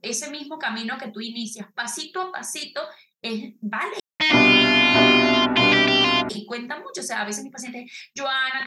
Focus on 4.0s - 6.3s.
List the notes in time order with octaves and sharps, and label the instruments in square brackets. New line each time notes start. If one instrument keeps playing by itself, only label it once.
[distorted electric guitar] D#4
[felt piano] C2 B2 G3 B3 D4 [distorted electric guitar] F4
[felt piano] C2 B2 G3 B3 D4
[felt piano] C2 B2 G3 B3 D4 [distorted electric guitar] F4
[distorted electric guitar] G4
G4
F4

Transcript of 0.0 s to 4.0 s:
ese mismo camino que tú inicias pasito a pasito es, vale